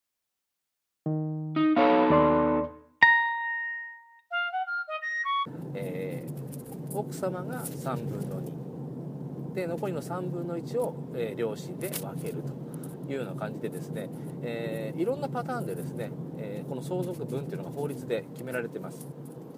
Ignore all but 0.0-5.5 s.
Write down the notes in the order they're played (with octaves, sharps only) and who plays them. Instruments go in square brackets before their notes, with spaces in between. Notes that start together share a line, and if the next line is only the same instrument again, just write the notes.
[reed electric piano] D#3
[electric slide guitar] D#4
[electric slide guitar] B3 D#4 A4 [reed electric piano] C#5 F5
[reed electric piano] D#2 D5 C6
[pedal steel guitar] A#5
[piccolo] F5
F#5
F6
D#5
A#6
C#6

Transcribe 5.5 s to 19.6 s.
え 奥様が3分の2で残りの3分の1を、え両親で分けるというような感じでですね、えいろんなパターンでですね、えこの相続分っていうのが法律で決められてます。